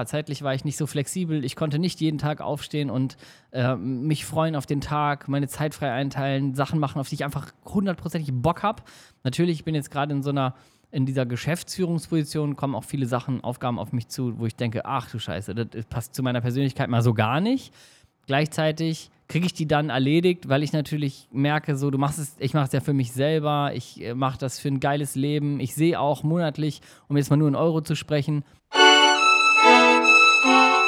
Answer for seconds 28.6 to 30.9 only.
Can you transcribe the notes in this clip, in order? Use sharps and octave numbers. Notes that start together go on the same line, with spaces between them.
D4 F#4 A4 F#6
E6
B3 E4 A4
E6
C4 F#4 A4 E6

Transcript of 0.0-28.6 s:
Zeitlich war ich nicht so flexibel. Ich konnte nicht jeden Tag aufstehen und äh, mich freuen auf den Tag, meine Zeit frei einteilen, Sachen machen, auf die ich einfach hundertprozentig Bock habe. Natürlich, ich bin jetzt gerade in so einer, in dieser Geschäftsführungsposition, kommen auch viele Sachen, Aufgaben auf mich zu, wo ich denke, ach du Scheiße, das passt zu meiner Persönlichkeit mal so gar nicht. Gleichzeitig kriege ich die dann erledigt, weil ich natürlich merke, so du machst es, ich mache es ja für mich selber, ich äh, mache das für ein geiles Leben. Ich sehe auch monatlich, um jetzt mal nur in Euro zu sprechen,